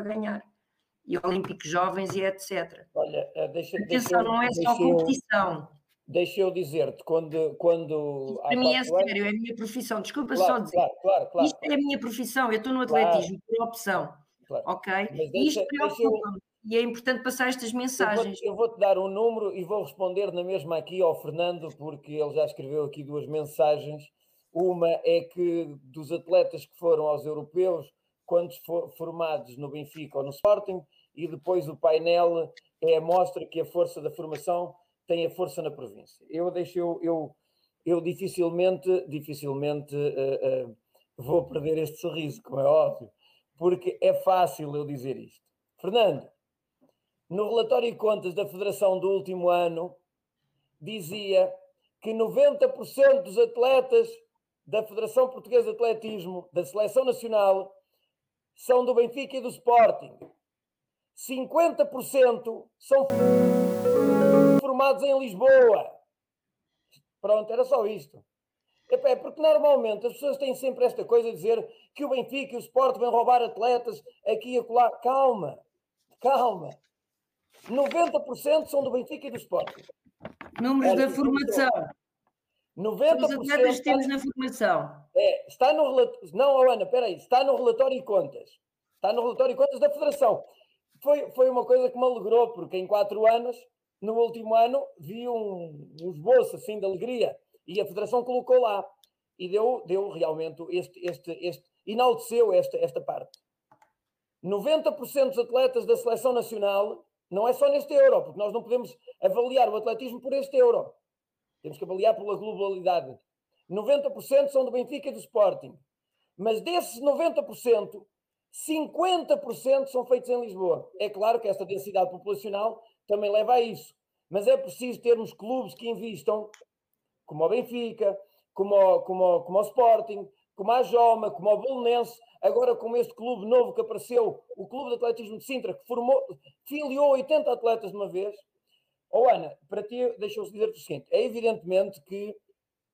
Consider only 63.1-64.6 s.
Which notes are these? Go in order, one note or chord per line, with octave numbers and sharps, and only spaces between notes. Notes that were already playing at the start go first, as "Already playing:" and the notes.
Already playing: A2 F#3 B3 C#5
B4
B4
E3 G#3 C#4 A4
B4
C#5
A4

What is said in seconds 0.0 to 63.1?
ganhar. E Olímpicos Jovens e etc. Olha, eh, deixa, Atenção, deixa, não é só competição. Deixa eu dizer-te, quando. quando para mim é sério, é a minha profissão. Desculpa claro, só dizer. Claro, claro, claro, Isto é a minha profissão, eu estou no atletismo por opção. Ok? Mas deixa, Isto preocupa-me. E é importante passar estas mensagens. Eu vou-te vou dar um número e vou responder na mesma aqui ao Fernando, porque ele já escreveu aqui duas mensagens. Uma é que dos atletas que foram aos europeus, quantos foram formados no Benfica ou no Sporting, e depois o painel é a mostra que a força da formação tem a força na província. Eu deixo, eu, eu, eu dificilmente, dificilmente uh, uh, vou perder este sorriso, como é óbvio, porque é fácil eu dizer isto. Fernando, no relatório de contas da Federação do último ano, dizia que 90% dos atletas da Federação Portuguesa de Atletismo, da Seleção Nacional, são do Benfica e do Sporting. 50% são